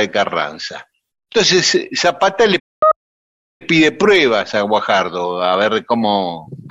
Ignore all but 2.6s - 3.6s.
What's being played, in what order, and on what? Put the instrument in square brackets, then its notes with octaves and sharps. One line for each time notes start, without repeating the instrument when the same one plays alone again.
[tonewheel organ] D#5